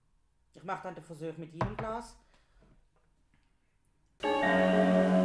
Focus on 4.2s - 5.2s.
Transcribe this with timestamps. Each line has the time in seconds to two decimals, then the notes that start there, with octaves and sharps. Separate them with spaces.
4.24 D4 D#4 G#4 C#5
4.42 F#2 E5 F5
4.73 G#4 F5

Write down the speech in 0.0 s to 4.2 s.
Ich mache dann den Versuch mit jedem Glas.